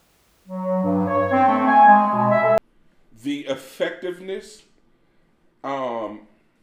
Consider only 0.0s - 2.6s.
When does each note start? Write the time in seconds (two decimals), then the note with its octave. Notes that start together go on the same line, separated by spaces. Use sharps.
0.48 F#3
0.83 G2
1.07 C#5
1.32 C4
1.47 A3
1.67 G#5
1.87 G#3
2.12 B2
2.31 E5
2.43 A4